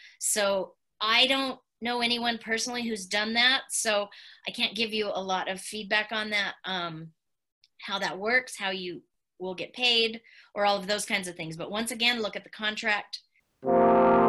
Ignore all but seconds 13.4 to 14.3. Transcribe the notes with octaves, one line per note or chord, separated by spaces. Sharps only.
C3 F3 A#3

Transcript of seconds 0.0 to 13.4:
So I don't know anyone personally who's done that, so I can't give you a lot of feedback on that, um, how that works, how you will get paid, or all of those kinds of things. But once again, look at the contract